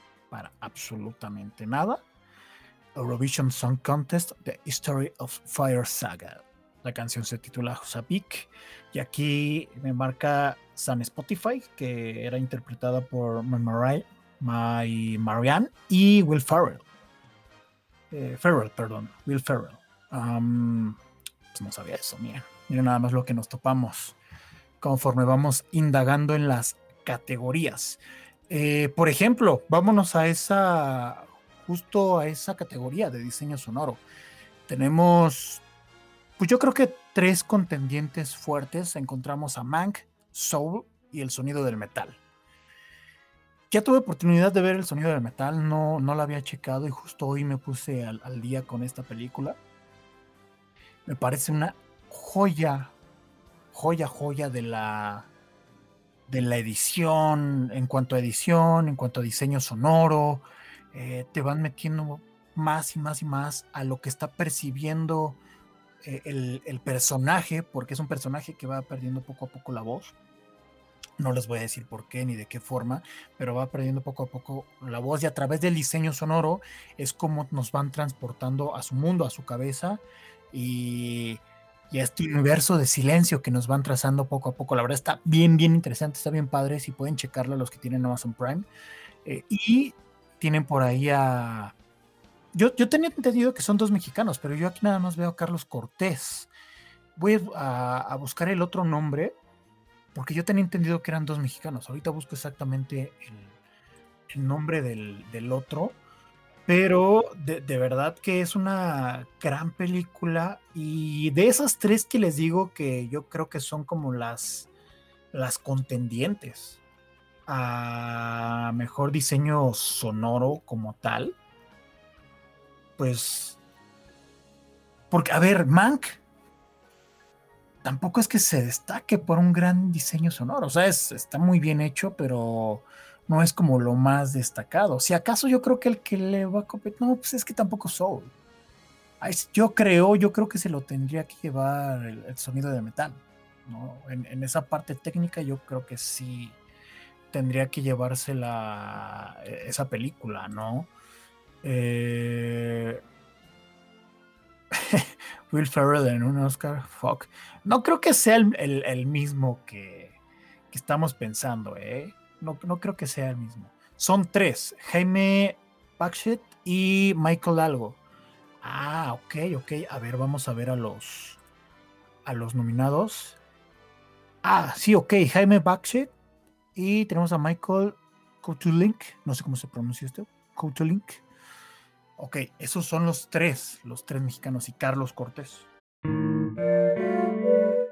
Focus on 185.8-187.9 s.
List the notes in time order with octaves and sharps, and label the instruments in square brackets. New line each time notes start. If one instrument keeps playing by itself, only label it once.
[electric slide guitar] A2 D#3
[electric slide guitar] F3 [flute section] A#4 D5
[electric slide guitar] G3 A3 [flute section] F4 F#4
[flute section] B4 D5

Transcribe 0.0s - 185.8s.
para absolutamente nada. Eurovision Song Contest, The History of Fire Saga. La canción se titula Josapik y aquí me marca San Spotify, que era interpretada por My, Marianne y Will Ferrell. Eh, Ferrell, perdón, Will Ferrell. Pues no sabía eso, mira. Miren nada más lo que nos topamos conforme vamos indagando en las categorías. Eh, por ejemplo, vámonos a esa, justo a esa categoría de diseño sonoro. Tenemos, pues yo creo que tres contendientes fuertes. Encontramos a Mank, Soul y el sonido del metal. Ya tuve oportunidad de ver el sonido del metal, no, no la había checado y justo hoy me puse al día con esta película. Me parece una joya joya, joya de la, de la edición, en cuanto a edición, en cuanto a diseño sonoro, eh, te van metiendo más y más y más a lo que está percibiendo eh, el, personaje, porque es un personaje que va perdiendo poco a poco la voz. No les voy a decir por qué ni de qué forma, pero va perdiendo poco a poco la voz y a través del diseño sonoro es como nos van transportando a su mundo, a su cabeza y y este universo de silencio que nos van trazando poco a poco. La verdad está bien, bien interesante, está bien padre. Si pueden checarlo los que tienen Amazon Prime. Eh, y tienen por ahí a. Yo, yo tenía entendido que son dos mexicanos, pero yo aquí nada más veo a Carlos Cortés. Voy a, buscar el otro nombre, porque yo tenía entendido que eran dos mexicanos. Ahorita busco exactamente el, nombre del, del otro pero de, verdad que es una gran película. Y de esas tres que les digo que yo creo que son como las, las contendientes a mejor diseño sonoro como tal. Pues. Porque, a ver, Mank tampoco es que se destaque por un gran diseño sonoro. O sea, está muy bien hecho, pero no es como lo más destacado. Si acaso yo creo que el que le va a competir, no, pues es que tampoco Soul. Yo creo, yo creo que se lo tendría que llevar el, sonido de metal. ¿no? En, esa parte técnica yo creo que sí tendría que llevarse la, esa película, ¿no? Eh, Will Ferrell en un Oscar, fuck. No creo que sea el, mismo que, que estamos pensando, ¿eh? No, creo que sea el mismo. Son tres, Jaime Bakshit y Michael Algo. Ah, ok, ok. A ver, vamos a ver a los a los nominados. Ah, sí, ok. Jaime Bakshit y tenemos a Michael Kotulink. No sé cómo se pronuncia esto. Kotulink. Ok, esos son los tres, los tres mexicanos y Carlos Cortés.